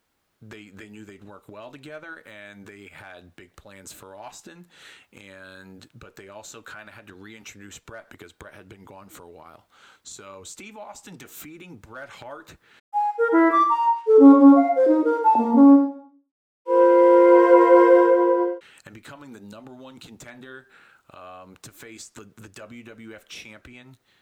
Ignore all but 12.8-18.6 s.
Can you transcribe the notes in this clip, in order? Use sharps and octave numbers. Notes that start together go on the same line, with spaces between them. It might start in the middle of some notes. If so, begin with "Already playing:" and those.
G#5
A#4
E4
D6
A#5
A4
C#4
C#4
F5
C5
D#4
A#4
A5
A#3
C#4
F4 A#4 C5 B5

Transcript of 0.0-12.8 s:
they they knew they'd work well together and they had big plans for Austin and but they also kind of had to reintroduce Bret because Bret had been gone for a while. So Steve Austin defeating Bret Hart